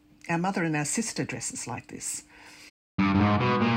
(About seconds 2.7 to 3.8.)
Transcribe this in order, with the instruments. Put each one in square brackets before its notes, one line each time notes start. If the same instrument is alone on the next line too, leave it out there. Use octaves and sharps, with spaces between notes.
[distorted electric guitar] G2
G2
G#2
B2
A#2